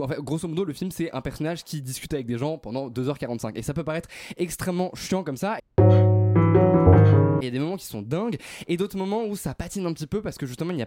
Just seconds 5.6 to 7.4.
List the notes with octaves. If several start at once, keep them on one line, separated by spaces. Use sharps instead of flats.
G#2 F#3
E3
F#3
E3
F#2
G#2 D#3
C#3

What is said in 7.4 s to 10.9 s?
Et il y a des moments qui sont dingues. Et d'autres moments où ça patine un petit peu parce que justement, il n'y a